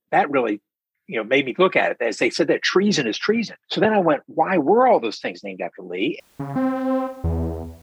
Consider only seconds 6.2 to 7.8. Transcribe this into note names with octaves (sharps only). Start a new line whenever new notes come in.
C#3
C4
E2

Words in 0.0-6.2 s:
That really you know, made me look at it as they said that treason is treason. So then I went, why were all those things named after Lee?